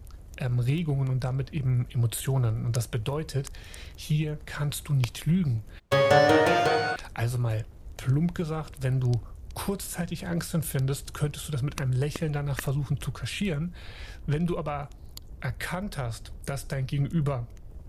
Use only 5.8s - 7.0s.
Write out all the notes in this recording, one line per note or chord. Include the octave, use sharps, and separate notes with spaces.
C#3 C#5
D3 D5
D#3 D#5
F3 F5
D#3 F#5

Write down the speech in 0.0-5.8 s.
ähm, Regungen und damit eben Emotionen. Und das bedeutet, hier kannst du nicht lügen.